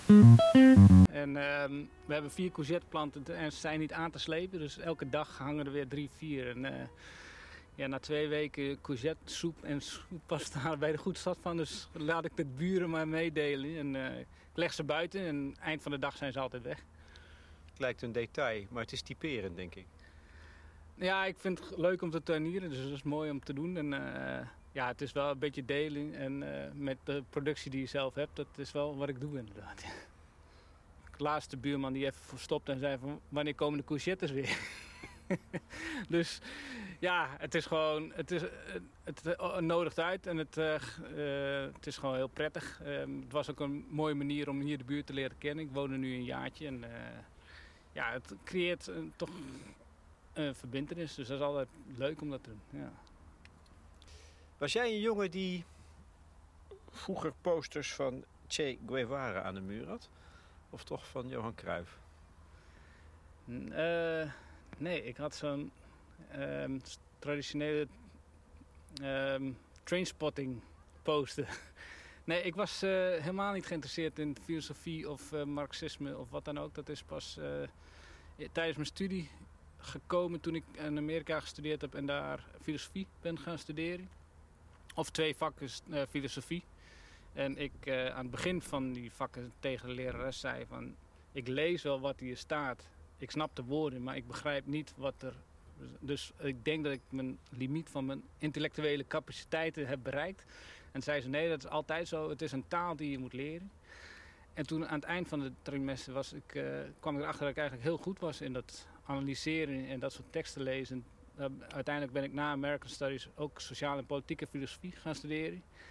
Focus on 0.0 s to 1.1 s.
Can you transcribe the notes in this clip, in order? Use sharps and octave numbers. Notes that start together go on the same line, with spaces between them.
G#3
A#2
E5
C4
G2
F#2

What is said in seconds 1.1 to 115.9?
En uh, we hebben vier courgetteplanten en ze zijn niet aan te slepen. Dus elke dag hangen er weer drie, vier. En ja, na twee weken courgettesoep en soep was daar bij de goed zat van. Dus laat ik de buren maar meedelen. En ik leg ze buiten en eind van de dag zijn ze altijd weg. Het lijkt een detail, maar het is typerend, denk ik. Ja, ik vind het leuk om te tuinieren, dus dat is mooi om te doen. En, ja, het is wel een beetje deling. En uh, met de productie die je zelf hebt, dat is wel wat ik doe inderdaad. De laatste buurman die even verstopt en zei van wanneer komen de courgettes weer? dus ja, het is gewoon, het, is, het, het nodigt uit en het, het is gewoon heel prettig. Ehm, het was ook een mooie manier om hier de buurt te leren kennen. Ik woon er nu een jaartje en ja, het creëert toch een verbindenis. Dus dat is altijd leuk om dat te doen. Ja. Was jij een jongen die vroeger posters van Che Guevara aan de muur had? Of toch van Johan Cruijff? Uh, nee, ik had zo'n um, traditionele um, trainspotting poster. nee, ik was uh, helemaal niet geïnteresseerd in filosofie of uh, marxisme of wat dan ook. Dat is pas tijdens mijn studie gekomen toen ik in Amerika gestudeerd heb en daar filosofie ben gaan studeren. Of twee vakken uh, filosofie. En ik uh, aan het begin van die vakken tegen de lerares zei van... ik lees wel wat hier staat. Ik snap de woorden, maar ik begrijp niet wat er... Dus ik denk dat ik mijn limiet van mijn intellectuele capaciteiten heb bereikt. En zei ze, nee, dat is altijd zo. Het is een taal die je moet leren. En toen aan het eind van het trimester was ik, uh, kwam ik erachter dat ik eigenlijk heel goed was in dat analyseren en dat soort teksten lezen uiteindelijk ben ik na American Studies ook sociale en politieke filosofie gaan studeren.